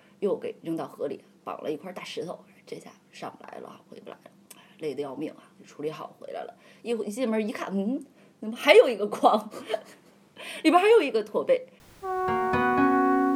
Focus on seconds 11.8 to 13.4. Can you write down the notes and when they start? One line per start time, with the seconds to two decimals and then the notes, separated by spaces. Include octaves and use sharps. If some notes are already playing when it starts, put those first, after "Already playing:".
12.04 F#4
12.28 A#3
12.53 B3
12.77 C#4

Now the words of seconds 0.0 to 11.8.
又给扔到河里，绑了一块大石头，这下上不来了，回不来了，哎累得要命啊！就处理好回来了，一一进门一看，嗯，怎么还有一个筐，里边还有一个驼背。